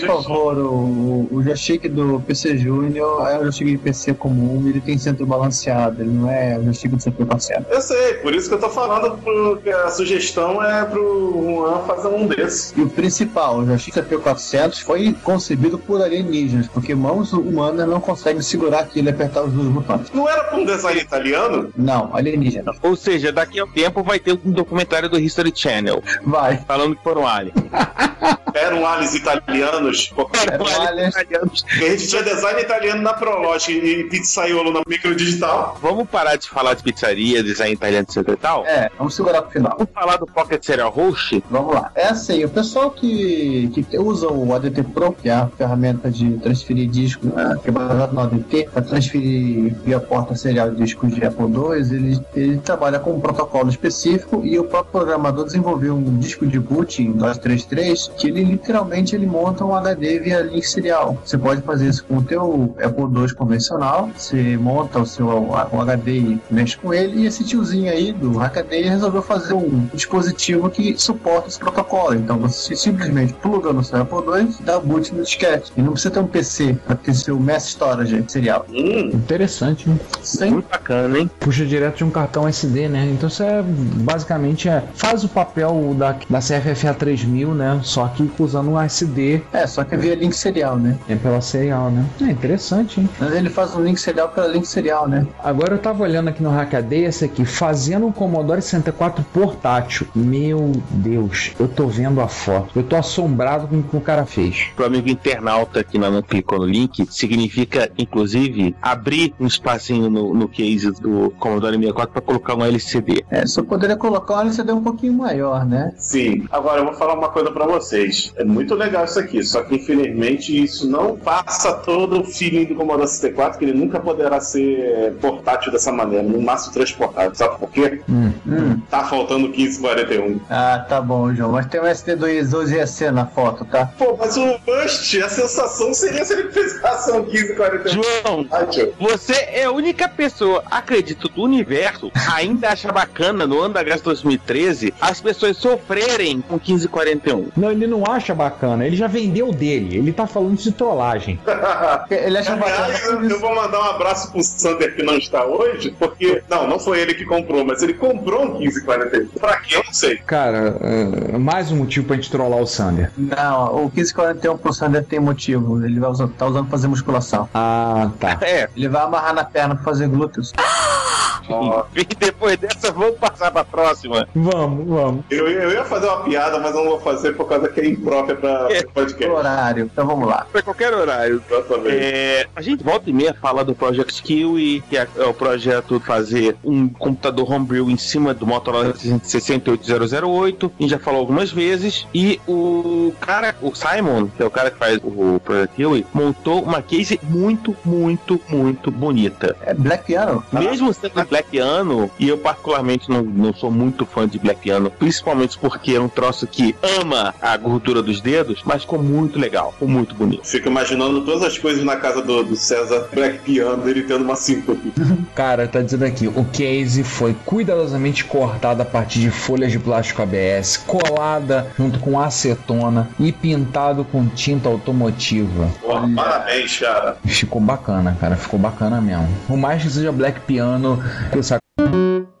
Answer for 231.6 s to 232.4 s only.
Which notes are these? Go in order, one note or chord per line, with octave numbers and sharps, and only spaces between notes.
D4
C#3
F#3